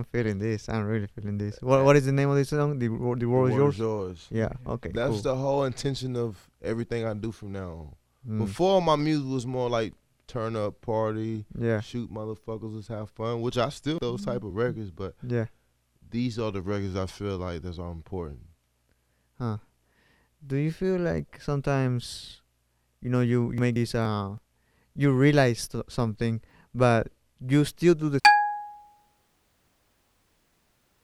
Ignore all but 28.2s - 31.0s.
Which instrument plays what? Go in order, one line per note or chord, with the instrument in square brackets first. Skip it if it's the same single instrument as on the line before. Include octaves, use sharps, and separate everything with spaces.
[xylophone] G#5 G#6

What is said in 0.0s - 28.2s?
feeling this. I'm really feeling this. What What is the name of this song? The the The world is world yours. Yeah. Okay. That's cool. the whole intention of everything I do from now on. Mm, Before my music was more like turn up, party, yeah. shoot motherfuckers, let's have fun, which I still those type of records, but Yeah. these are the records I feel like that's all important. Huh. Do you feel like sometimes, you know, you, you make this, uh, you realize t- something, but you still do the